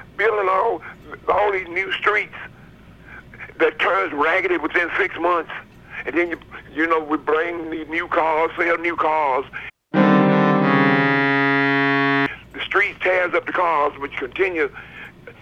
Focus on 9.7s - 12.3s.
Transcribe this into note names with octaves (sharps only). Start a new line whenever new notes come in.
D3 D#3 G3 C4
D3
C#3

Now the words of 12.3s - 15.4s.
The street tears up the cars, but you continue.